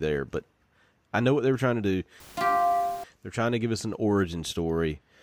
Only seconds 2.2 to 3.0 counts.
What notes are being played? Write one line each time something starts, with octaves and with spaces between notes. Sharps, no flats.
F4 G4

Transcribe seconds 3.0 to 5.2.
They're trying to give us an origin story,